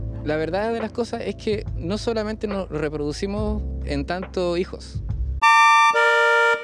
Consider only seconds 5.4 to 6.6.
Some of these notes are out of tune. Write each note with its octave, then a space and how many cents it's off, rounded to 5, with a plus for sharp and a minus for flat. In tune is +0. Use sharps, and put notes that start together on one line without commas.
A#5 -45 D6 +0
A#4 +0 D5 +20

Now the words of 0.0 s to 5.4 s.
la verdad de las cosas es que no solamente nos reproducimos en tanto hijos,